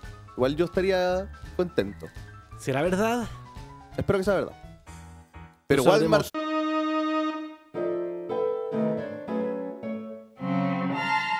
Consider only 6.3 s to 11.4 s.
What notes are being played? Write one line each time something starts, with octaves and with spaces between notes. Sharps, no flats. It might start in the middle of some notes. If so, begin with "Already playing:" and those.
D#4
F3 D#4 A4 C5 D5 E5
A4 B4 E5 G5
C3 D#3 E3 A3 D#4
D4 C5 C#5
F#3 A3 C#4 G#4 B4 E5
A3 C#5
C#3 F#3 C4
A5 A#5 C6 F6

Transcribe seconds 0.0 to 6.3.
Igual yo estaría contento. ¿Será verdad? Espero que sea verdad. Pero Lo Walmart.